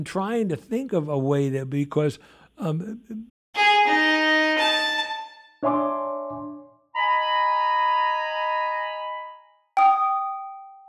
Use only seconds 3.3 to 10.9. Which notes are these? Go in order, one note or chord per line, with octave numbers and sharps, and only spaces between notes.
G#4
D#4
A5
D4 C#5 E5 G#5 C6 D6
D#5 G#5 A#5 B5
G5 D#6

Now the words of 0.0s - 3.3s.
trying to think of a way that because um,